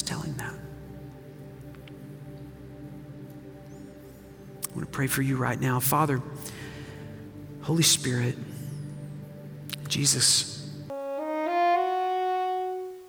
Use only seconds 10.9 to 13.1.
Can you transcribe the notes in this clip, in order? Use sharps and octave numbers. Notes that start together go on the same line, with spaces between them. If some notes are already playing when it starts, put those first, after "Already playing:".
Already playing: C#4
D#4
F4
F#4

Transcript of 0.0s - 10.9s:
telling that. I want to pray for you right now. Father, Holy Spirit, Jesus,